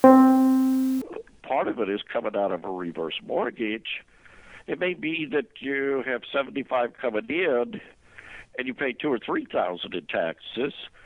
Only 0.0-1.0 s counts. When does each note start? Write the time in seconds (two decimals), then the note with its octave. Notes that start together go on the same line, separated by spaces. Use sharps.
0.04 C4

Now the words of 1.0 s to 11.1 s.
part of it is coming out of a reverse mortgage, it may be that you have 75 coming in and you pay two or three thousand in taxes,